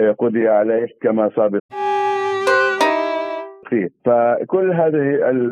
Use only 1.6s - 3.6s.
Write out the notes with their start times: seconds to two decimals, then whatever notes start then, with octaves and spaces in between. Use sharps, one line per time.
1.74 G4 G#5
2.47 C5 F#6
2.81 D#4 E4